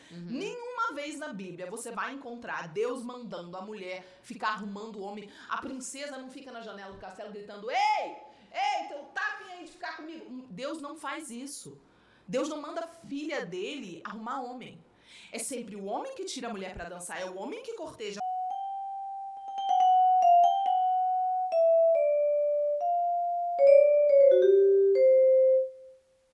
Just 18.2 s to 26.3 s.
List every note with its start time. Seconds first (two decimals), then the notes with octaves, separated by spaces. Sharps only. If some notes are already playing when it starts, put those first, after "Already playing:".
Already playing: F#5
18.50 G5
19.37 G5
19.48 G5
19.58 G5
19.69 F#5
19.80 F#5
20.22 F5
20.44 G5
20.66 F#5
21.52 E5
21.95 D5
22.81 F5
23.59 C#5
23.67 D5
24.09 C#5
24.20 C5
24.31 F#4
24.42 G4
24.95 C5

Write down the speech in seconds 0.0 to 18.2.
Uhum. Nenhuma vez na Bíblia você vai encontrar Deus mandando a mulher ficar arrumando o homem. A princesa não fica na janela do castelo gritando: Ei! Ei, então tá aí de ficar comigo. Deus não faz isso. Deus não manda a filha dele arrumar homem. É sempre o homem que tira a mulher para dançar, é o homem que corteja